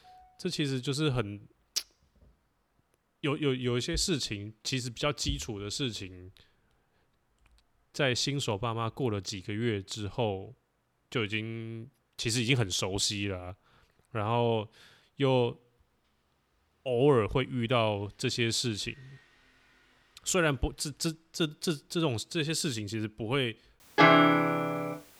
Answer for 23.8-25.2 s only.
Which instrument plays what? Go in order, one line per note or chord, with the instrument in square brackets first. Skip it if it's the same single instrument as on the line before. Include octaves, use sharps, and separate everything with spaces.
[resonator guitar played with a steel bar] C3 E3 D4 G#4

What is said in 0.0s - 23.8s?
这其实就是很有有有一些事情，其实比较基础的事情，在新手爸妈过了几个月之后，就已经其实已经很熟悉了，然后又。偶尔会遇到这些事情，虽然不这这这这这种这些事情其实不会